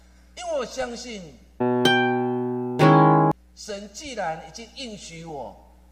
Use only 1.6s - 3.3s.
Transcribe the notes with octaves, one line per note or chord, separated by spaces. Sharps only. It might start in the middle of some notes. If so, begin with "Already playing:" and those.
Already playing: B2
G5
D#3 G#3 C#4 E4